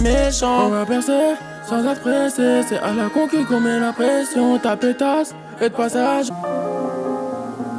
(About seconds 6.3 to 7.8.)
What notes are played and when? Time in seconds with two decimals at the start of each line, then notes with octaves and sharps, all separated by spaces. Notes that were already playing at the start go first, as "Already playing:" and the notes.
Already playing: F3
6.44 D5
6.50 C4
6.64 G#4
6.78 C4
6.85 G4
7.05 C4 G#4
7.32 A#2
7.60 A#2